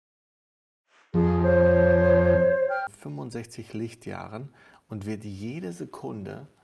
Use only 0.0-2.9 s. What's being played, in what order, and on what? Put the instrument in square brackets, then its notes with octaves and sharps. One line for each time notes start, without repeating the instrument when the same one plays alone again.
[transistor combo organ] F2 [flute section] G#4
[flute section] C5 C#5
G5 F6